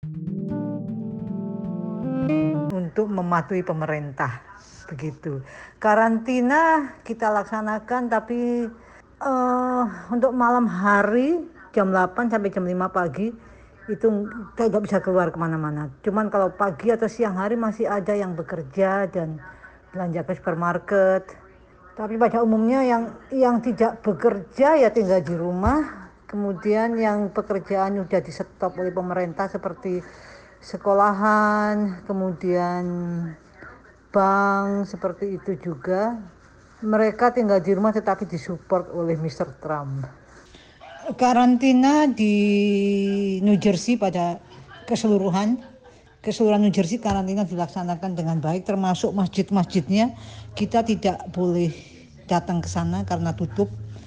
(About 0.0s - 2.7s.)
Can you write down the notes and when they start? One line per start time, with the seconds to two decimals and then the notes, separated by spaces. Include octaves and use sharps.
0.03 D#3
0.14 F3
0.27 G3
0.38 A3
0.50 A#2 A#3 D4
0.88 G3 A3
1.01 A3
1.11 D#3
1.19 F3
1.27 G3
1.64 F3
2.03 D#3 C4
2.22 D#3
2.28 D#4
2.42 D3
2.54 D4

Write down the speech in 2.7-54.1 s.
untuk mematuhi pemerintah. Begitu. Karantina kita laksanakan tapi eh, untuk malam hari jam 8 sampai jam 5 pagi itu nggak bisa keluar ke mana-mana. Cuman kalau pagi atau siang hari masih ada yang bekerja dan belanja ke supermarket. Tapi pada umumnya yang yang tidak bekerja ya tinggal di rumah. Kemudian yang pekerjaan sudah di stop oleh pemerintah seperti sekolahan, kemudian bank seperti itu juga. Mereka tinggal di rumah tetapi disupport oleh Mr. Trump karantina di New Jersey pada keseluruhan keseluruhan New Jersey karantina dilaksanakan dengan baik termasuk masjid-masjidnya. Kita tidak boleh datang ke sana karena tutup.